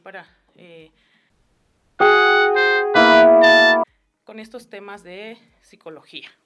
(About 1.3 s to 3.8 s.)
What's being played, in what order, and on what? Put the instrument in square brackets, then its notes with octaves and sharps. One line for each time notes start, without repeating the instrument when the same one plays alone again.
[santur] F#4 G#4 G5 [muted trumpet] F#5
[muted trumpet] C5
[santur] A#3 B3 E4 [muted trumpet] B4
[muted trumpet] A5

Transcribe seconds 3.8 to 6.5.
con estos temas de psicología,